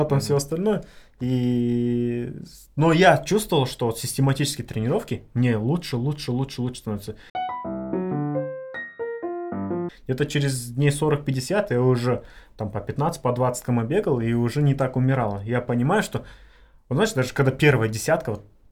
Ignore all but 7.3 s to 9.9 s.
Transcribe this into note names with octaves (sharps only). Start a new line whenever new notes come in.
F#5
B5
C2
F#3
D3
C5
A#6
A#4
F4
G2
F3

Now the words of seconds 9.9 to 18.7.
Где-то через дней 40-50 я уже там по 15, по 20 км бегал и уже не так умирал. Я понимаю, что, вот знаешь, даже когда первая десятка, вот